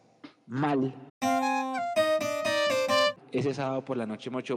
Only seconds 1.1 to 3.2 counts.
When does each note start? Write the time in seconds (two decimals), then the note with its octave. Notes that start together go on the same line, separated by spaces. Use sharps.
1.22 C4 F5
1.41 G#5
1.73 G5
1.78 F5
1.96 D#4 D#5
2.21 D4 D#5
2.45 D#4 D5
2.70 D4 C5
2.88 C4 D5